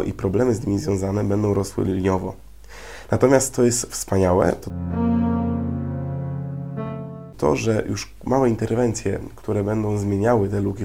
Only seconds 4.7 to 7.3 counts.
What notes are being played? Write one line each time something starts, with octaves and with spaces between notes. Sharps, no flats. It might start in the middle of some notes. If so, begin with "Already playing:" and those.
Already playing: F2 C#3
A#3
A3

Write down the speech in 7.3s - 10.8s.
to, że już małe interwencje, które będą zmieniały te luki,